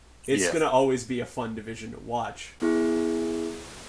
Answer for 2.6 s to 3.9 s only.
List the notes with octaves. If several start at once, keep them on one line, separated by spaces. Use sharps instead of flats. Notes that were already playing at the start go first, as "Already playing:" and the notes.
B3 E4 G#4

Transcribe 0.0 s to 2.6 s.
it's Yeah. going to always be a fun division to watch.